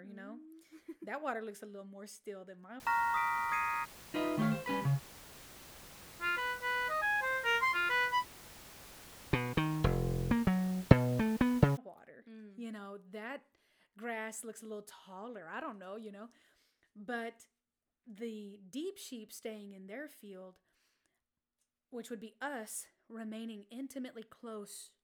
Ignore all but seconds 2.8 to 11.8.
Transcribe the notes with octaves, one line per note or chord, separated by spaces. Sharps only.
A#5 C#6 F6 F#6 A#6 B6
C#6 D#6 B6 D7
D#6 G#6 A#6 C7 C#7 D#7
D#4 F4 B4 D#5 E5
D#3 A3 G4 C#5 F5
C5
G3 C#4 B4 B5
D#2 C#3
F4
B4
B4
D#5
G#5
C5
A#4
C6
F4
B4
B5
B2
D#3
F1
A#3
F#3
B2
A3
B3
C#3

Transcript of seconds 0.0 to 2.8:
you know? that water looks a little more still than my